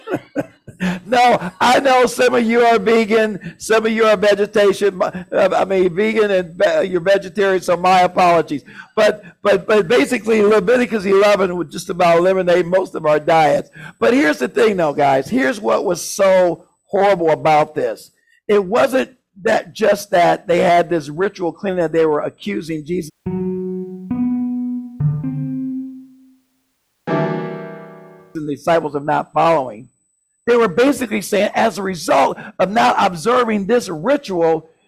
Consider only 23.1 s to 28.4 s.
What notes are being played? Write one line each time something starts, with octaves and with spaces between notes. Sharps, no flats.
F#3
B3
D3
C4
E3 F#3 G3 A#3 D4 E4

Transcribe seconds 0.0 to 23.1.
no, I know some of you are vegan, some of you are vegetation. Uh, I mean, vegan and you're vegetarian, so my apologies. But but but basically, Leviticus 11 would just about eliminate most of our diets. But here's the thing, though, guys. Here's what was so horrible about this. It wasn't that just that they had this ritual cleaning that they were accusing Jesus